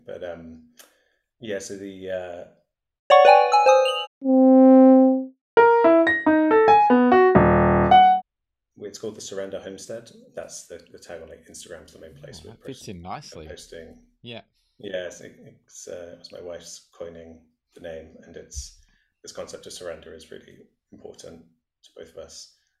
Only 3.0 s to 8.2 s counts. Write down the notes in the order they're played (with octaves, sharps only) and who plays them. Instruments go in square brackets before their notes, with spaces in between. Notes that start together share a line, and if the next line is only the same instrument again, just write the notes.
[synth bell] C#5 D5 F#5 C#6
B4 D5 G5 G#5
G#5 E6
C5 G#5 D#6
F7 F#7
[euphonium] C4
[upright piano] A#4
E4
A#6
D#4
A4
G#5
B3
F#4
D#1
F#5